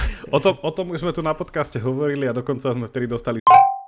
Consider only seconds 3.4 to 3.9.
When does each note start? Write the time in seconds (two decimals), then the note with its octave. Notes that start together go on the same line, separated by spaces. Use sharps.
3.47 C6
3.50 F#5
3.54 G5